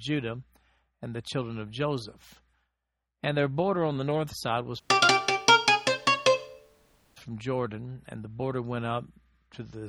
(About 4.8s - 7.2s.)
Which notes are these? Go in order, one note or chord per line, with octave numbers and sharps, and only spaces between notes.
G4
F4
G4
G4
A#4
G#4
C5
C#5
C5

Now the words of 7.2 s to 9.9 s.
from Jordan, and the border went up to the